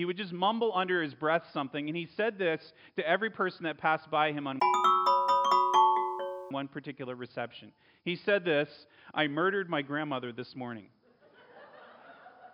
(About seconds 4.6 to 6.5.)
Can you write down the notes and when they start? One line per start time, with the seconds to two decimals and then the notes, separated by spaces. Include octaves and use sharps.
4.61 F#4 G#5 B5
4.74 D#6
4.84 F#4 C#6 E6
5.06 C#5 B5 D#6
5.28 C#5 B5 D#6
5.45 C#6
5.51 F#4 B5 D#6
5.74 F#4 A5 C#6
5.96 F#4
6.19 C#5